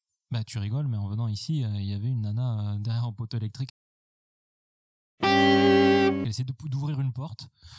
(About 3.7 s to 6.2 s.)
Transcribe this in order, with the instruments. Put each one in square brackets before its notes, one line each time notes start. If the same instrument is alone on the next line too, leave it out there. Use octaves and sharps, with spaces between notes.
[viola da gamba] G2 C#4 [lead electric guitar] G4